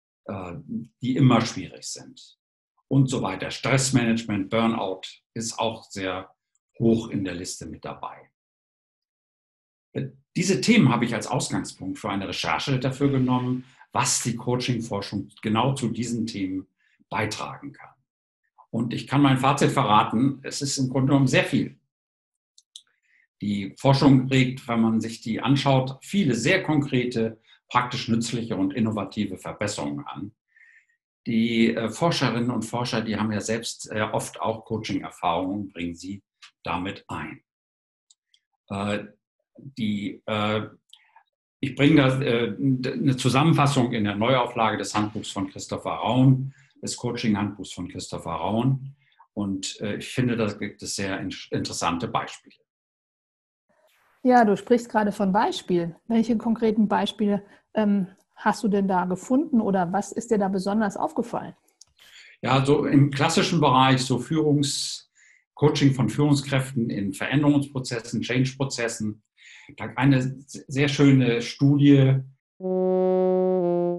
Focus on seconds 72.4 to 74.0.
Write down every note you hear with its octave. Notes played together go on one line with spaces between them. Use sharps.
F#3
F3